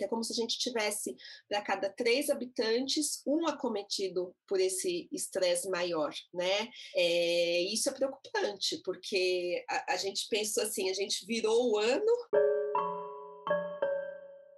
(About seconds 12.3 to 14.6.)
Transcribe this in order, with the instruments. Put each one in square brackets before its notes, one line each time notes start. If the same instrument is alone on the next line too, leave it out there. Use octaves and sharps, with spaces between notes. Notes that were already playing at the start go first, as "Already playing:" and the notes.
[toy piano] G#4 C#5 D5
B5 C#6
D5 C#6
C#5